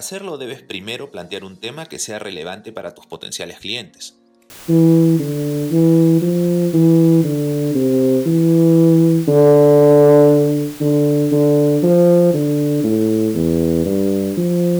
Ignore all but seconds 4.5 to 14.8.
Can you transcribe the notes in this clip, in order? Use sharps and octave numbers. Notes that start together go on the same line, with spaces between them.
E3
D3
E3
F3
E3
D3
C3
E3
D3
D3
D3
F3
D3
A2
E2
G2
F3